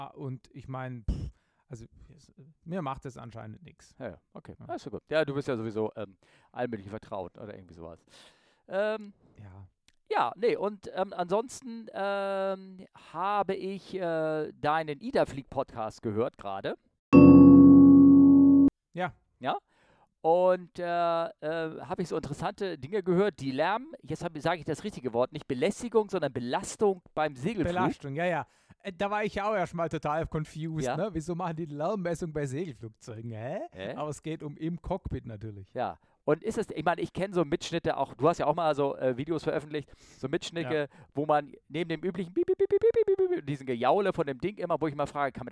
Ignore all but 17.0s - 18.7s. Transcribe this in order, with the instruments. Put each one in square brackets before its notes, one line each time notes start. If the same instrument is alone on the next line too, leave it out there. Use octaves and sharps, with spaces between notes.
[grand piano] F#2 C#3 F3 B3 D4 [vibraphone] C#4